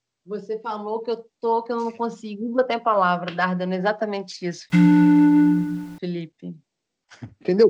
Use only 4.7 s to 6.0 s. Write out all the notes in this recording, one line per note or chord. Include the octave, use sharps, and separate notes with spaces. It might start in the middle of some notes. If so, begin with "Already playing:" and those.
F3 D4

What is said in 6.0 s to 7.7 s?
Felipe. Entendeu?